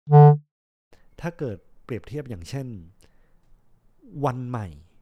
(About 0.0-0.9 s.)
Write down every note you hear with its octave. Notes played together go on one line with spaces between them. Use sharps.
D3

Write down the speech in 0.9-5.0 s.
ถ้าเกิดเปรียบเทียบอย่างเช่นวันใหม่